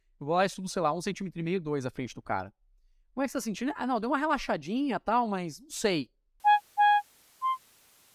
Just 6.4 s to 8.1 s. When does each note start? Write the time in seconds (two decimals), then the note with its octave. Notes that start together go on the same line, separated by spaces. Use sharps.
6.45 G#5
6.78 G#5
7.42 C6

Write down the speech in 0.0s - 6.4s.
eu vou lá e subo, sei lá, um centímetro e meio, dois à frente do cara. Como é que você tá sentindo? Ah, não, deu uma relaxadinha tal, mas não sei.